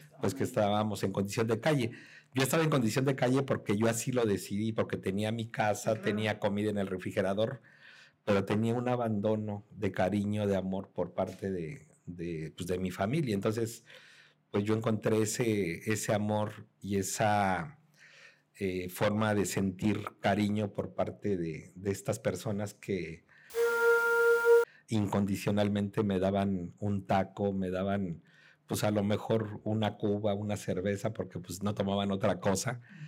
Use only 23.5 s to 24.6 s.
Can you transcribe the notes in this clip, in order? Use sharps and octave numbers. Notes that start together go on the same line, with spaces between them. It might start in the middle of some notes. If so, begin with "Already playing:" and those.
A#4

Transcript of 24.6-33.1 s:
incondicionalmente me daban un taco, me daban pues a lo mejor una cuba, una cerveza, porque pues no tomaban otra cosa